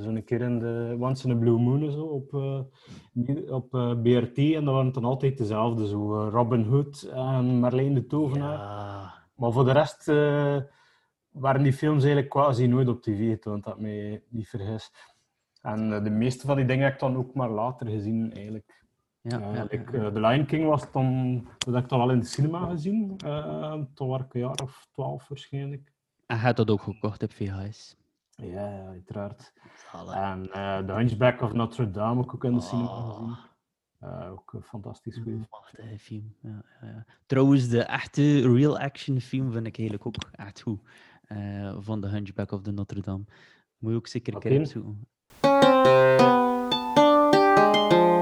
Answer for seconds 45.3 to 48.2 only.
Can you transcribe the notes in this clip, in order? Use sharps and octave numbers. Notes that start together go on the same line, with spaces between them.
C#4
C4
C3
B3
A5
D4
G4
G#3
C6
F3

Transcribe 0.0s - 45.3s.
Zo'n keer in de Once in a Blue Moon en zo op, eh, op eh, BRT. En dat waren dan altijd dezelfde. Zo Robin Hood en Marlene de Tovenaar. Ja. Maar voor de rest eh, waren die films eigenlijk quasi nooit op tv getoond, dat ik mij niet vergis. En de meeste van die dingen heb ik dan ook maar later gezien, eigenlijk. Ja, The Lion King was dan, dat heb ik dan al in de cinema gezien. eh toen was ik een jaar of twaalf waarschijnlijk. En hij had dat ook gekocht op VHS. Ja, uiteraard. Zalig. En eh The Hunchback of Notre Dame ik ook in de cinema Oh. gezien. Eh, ook een fantastisch. Machtige film. Ja, ja, ja. Trouwens, de echte real action film vind ik eigenlijk ook echt goed. Eh, van The Hunchback of the Notre Dame. Moet je ook zeker opzoeken.